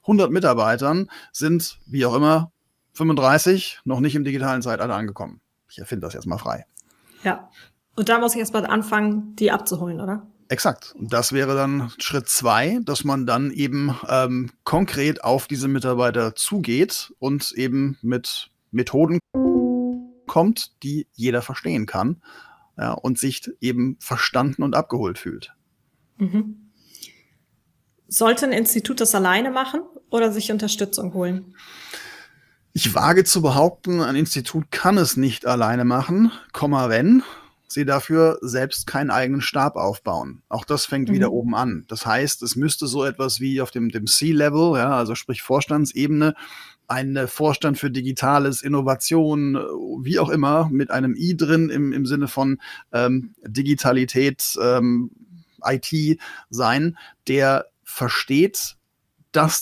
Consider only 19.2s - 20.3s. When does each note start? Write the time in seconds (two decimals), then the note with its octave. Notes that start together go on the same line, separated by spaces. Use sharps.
19.34 C4
19.45 F4
19.55 B3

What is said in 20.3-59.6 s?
kommt, die jeder verstehen kann ja, und sich eben verstanden und abgeholt fühlt. Mhm. Sollte ein Institut das alleine machen oder sich Unterstützung holen? Ich wage zu behaupten, ein Institut kann es nicht alleine machen, Komma wenn sie dafür selbst keinen eigenen Stab aufbauen. Auch das fängt mhm. wieder oben an. Das heißt, es müsste so etwas wie auf dem, dem C-Level, ja, also sprich Vorstandsebene, ein Vorstand für Digitales, Innovation, wie auch immer, mit einem I drin im, im Sinne von ähm, Digitalität, ähm, IT sein, der versteht, dass